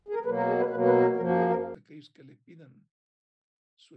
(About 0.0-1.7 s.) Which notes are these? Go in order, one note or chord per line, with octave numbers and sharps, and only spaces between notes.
G#4
A#4
B2 F#3 A#3 B4
A#4
G#4
B4
B2 F#3 A#3 B4
B4
A#4
F#2 F3 A#3 A#4
F#4
G#4
A#4